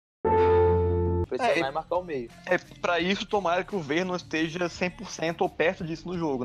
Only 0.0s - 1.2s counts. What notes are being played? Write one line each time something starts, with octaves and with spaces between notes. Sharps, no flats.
F2 A4
F3
F3